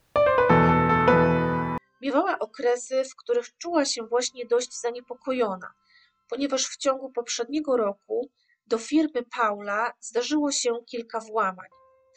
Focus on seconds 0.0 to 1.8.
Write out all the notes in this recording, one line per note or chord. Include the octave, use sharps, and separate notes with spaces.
D5
C5
B4
E2 B2 A4
A4
A4
E2 B2 B4